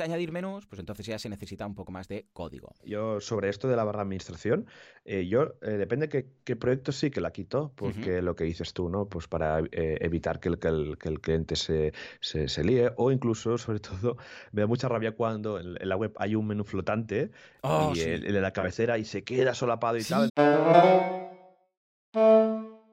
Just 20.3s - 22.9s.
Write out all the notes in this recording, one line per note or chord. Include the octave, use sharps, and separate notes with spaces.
D3
D#3
E3
F3
F#3
A3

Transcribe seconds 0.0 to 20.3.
añadir menús, pues entonces ya se necesita un poco más de código. Yo sobre esto de la barra administración, eh, yo eh, depende qué, qué proyecto sí que la quito, porque lo que dices tú, ¿no? Pues para eh, evitar que el, que el, que el cliente se, se, se, líe, o incluso, sobre todo, me da mucha rabia cuando en, la web hay un menú flotante oh, y el, de la cabecera y se queda solapado y tal,